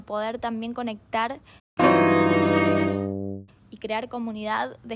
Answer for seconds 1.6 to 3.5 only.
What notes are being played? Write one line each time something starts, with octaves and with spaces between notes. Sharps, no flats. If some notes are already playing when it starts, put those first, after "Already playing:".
G2 E3 F#3 C4 D#4 F4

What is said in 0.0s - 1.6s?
poder también conectar